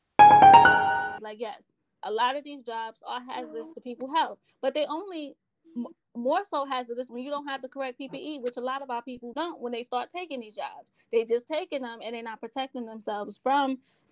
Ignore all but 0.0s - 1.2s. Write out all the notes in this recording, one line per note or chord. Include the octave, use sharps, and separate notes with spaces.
G#5
G#5
G5
A#5
F#6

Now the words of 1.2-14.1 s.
Like, yes, a lot of these jobs are hazardous to people's health, but they only m- more so hazardous when you don't have the correct PPE, which a lot of our people don't when they start taking these jobs. They just taking them and they're not protecting themselves from